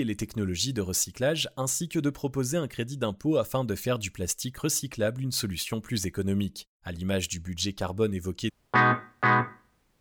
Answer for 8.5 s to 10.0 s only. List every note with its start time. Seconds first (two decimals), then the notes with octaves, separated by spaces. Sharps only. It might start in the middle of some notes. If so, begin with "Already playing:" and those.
8.74 B2 G#3 B3 D#4
9.23 B2 G#3 B3 D#4